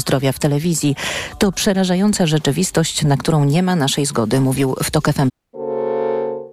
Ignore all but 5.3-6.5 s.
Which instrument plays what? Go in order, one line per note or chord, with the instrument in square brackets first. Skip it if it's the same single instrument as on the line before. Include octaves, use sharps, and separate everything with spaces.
[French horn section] C#3 A#3 F#4 A4 A#4 C5